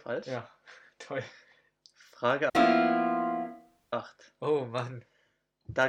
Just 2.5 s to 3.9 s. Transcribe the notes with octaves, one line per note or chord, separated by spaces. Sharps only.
F3 A#3 B3 C#4 E4 F4